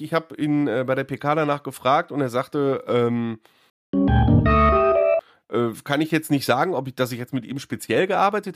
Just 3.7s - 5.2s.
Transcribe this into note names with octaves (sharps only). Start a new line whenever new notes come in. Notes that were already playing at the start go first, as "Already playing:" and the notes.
G3 C#4
D2 A#2 G#3 G5 G#5
F#2 A#2 D#3 A#3 D4
D2 A3 E5 C#6 D#6 A#6
G4 E5 D#6
D5 E5